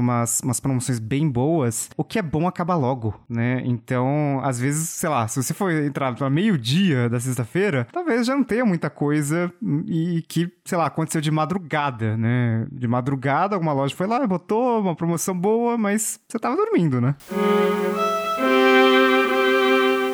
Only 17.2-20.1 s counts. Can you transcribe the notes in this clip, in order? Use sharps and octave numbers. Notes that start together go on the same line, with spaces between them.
F#3 G#3
E5
C4 G4
C4 G4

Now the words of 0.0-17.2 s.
umas, umas promoções bem boas, o que é bom acaba logo, né? Então, às vezes, sei lá, se você for entrar para meio-dia da sexta-feira, talvez já não tenha muita coisa e que, sei lá, aconteceu de madrugada, né? De madrugada, alguma loja foi lá, botou uma promoção boa, mas tava dormindo, né?